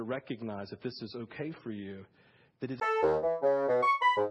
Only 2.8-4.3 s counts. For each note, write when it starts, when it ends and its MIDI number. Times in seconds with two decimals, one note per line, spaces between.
2.81 2.98 69
3.02 3.15 39
3.22 3.35 52
3.42 3.65 49
3.68 3.82 47
3.82 3.94 85
4.01 4.16 83
4.16 4.24 44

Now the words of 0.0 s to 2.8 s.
to recognize if this is okay for you, that it